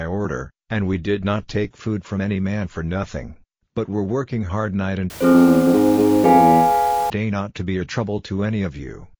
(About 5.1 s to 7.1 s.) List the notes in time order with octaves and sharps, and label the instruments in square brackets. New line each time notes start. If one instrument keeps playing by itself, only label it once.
[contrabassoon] F2 [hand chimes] C4 G#4 C5
[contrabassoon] F2
E2
F2
G#2
G#2
[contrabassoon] F2 [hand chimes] G#4 B4 F5 G#5
[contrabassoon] F2
E2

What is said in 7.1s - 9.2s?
day not to be a trouble to any of you,